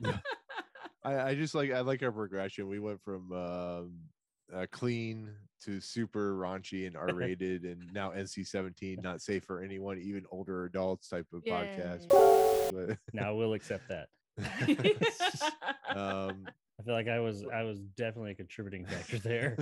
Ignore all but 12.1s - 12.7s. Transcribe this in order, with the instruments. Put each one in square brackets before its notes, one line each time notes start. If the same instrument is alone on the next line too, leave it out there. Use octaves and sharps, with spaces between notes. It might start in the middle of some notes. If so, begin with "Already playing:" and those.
[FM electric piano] C#5
G4
F#5
A4
F5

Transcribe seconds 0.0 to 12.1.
I, I just like I like our progression. We went from um, uh, clean to super raunchy and R rated, and now NC seventeen, not safe for anyone, even older adults type of podcast.